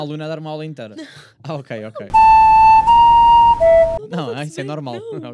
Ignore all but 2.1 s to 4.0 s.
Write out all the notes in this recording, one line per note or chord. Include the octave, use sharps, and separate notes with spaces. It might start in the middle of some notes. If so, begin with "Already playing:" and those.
A5
A#5
E5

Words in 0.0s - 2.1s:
aluna a dar uma aula inteira. Ah, ok, ok.